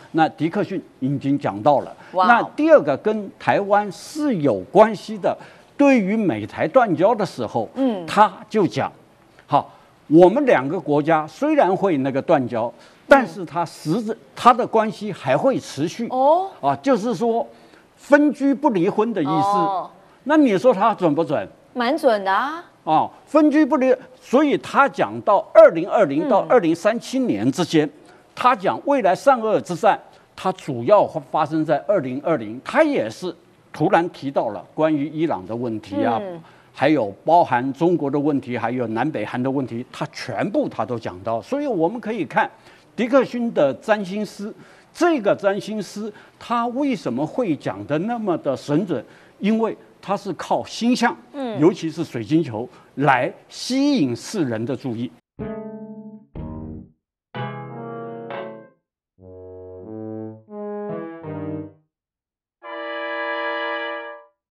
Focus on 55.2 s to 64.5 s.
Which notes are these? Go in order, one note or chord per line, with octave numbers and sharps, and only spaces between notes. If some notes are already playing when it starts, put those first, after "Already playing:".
C#3 G#3 A3
F#1 D#2
C3 E3 G#3 B4
A#2 F#3 A#3
F#3 G3 A3 C5
F#2
A2
G#3
E3
G2 D#3
E4 A#4 D5 G#5 B5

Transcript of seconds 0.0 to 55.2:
那迪克逊已经讲到了。那第二个跟台湾是有关系的，对于美台断交的时候，嗯他就讲，好，我们两个国家虽然会那个断交，但是它实质它的关系还会持续。哦，啊，就是说分居不离婚的意思。哦那你说他准不准？蛮准的啊。哦，分居不离，所以他讲到二零二零嗯到二零三七年之间，他讲未来善恶之战，它主要会发生在二零二零，他也是突然提到了关于伊朗的问题啊，嗯还有包含中国的问题，还有南北韩的问题，他全部他都讲到，所以我们可以看迪克逊的占星师，这个占星师他为什么会讲的那么的神准？因为他是靠星象，嗯，尤其是水晶球来吸引世人的注意。